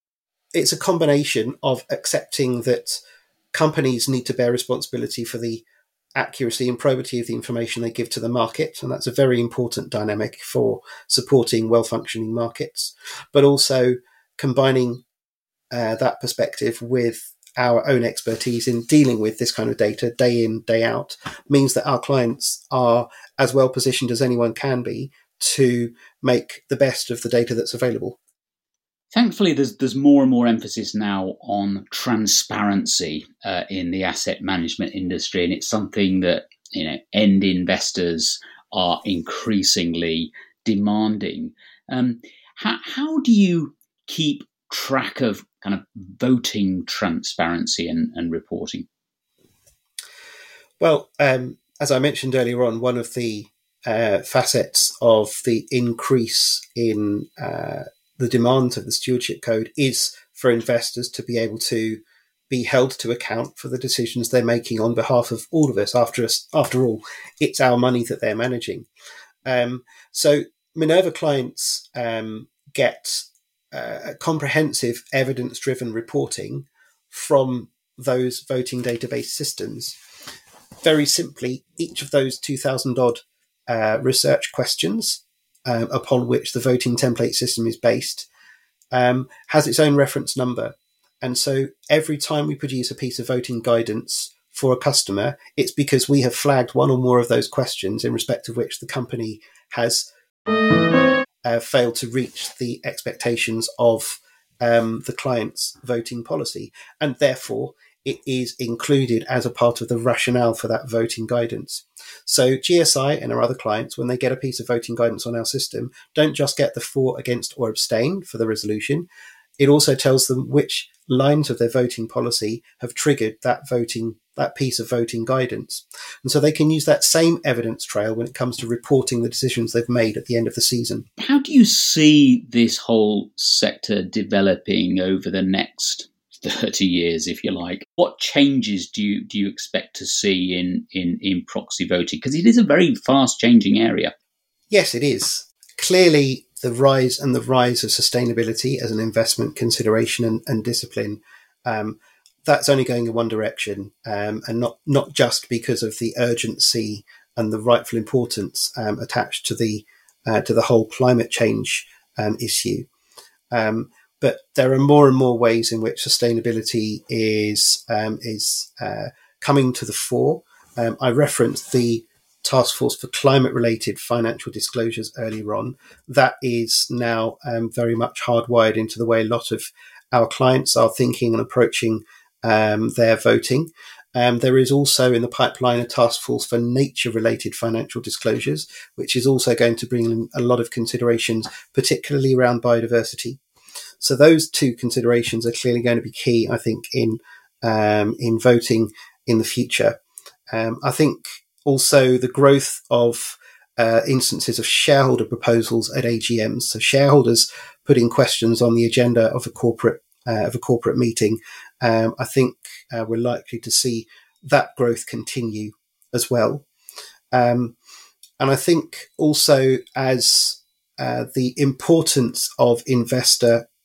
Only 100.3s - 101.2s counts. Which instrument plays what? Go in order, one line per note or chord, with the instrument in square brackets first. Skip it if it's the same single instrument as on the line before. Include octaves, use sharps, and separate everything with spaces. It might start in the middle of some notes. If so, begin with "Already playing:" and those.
[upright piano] A3 [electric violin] D#5
[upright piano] E3
[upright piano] C4 [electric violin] C#5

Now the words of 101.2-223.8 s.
uh, failed to reach the expectations of um, the client's voting policy. And therefore, it is included as a part of the rationale for that voting guidance. So GSI and our other clients, when they get a piece of voting guidance on our system, don't just get the for, against, or abstain for the resolution. It also tells them which lines of their voting policy have triggered that voting that piece of voting guidance. And so they can use that same evidence trail when it comes to reporting the decisions they've made at the end of the season. How do you see this whole sector developing over the next 30 years, if you like. What changes do you do you expect to see in in, in proxy voting? Because it is a very fast changing area. Yes, it is. Clearly, the rise and the rise of sustainability as an investment consideration and, and discipline. Um, that's only going in one direction, um, and not not just because of the urgency and the rightful importance um, attached to the uh, to the whole climate change um, issue. Um, but there are more and more ways in which sustainability is um, is uh, coming to the fore. Um, I referenced the task force for climate related financial disclosures earlier on. That is now um, very much hardwired into the way a lot of our clients are thinking and approaching um, their voting. Um, there is also in the pipeline a task force for nature related financial disclosures, which is also going to bring in a lot of considerations, particularly around biodiversity. So those two considerations are clearly going to be key, I think, in um, in voting in the future. Um, I think also the growth of uh, instances of shareholder proposals at AGMs, so shareholders putting questions on the agenda of a corporate uh, of a corporate meeting. Um, I think uh, we're likely to see that growth continue as well. Um, and I think also as uh, the importance of investor